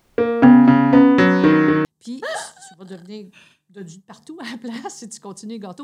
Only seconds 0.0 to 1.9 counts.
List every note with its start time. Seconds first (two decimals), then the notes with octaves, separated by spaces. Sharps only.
0.18 A#3
0.42 C#3 B3
0.68 C#3
0.93 B3 C#4
1.18 F#3
1.44 D#3
1.68 D#3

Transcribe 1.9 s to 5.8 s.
Puis tu vas devenir de, de partout à la place si tu continues les gâteaux.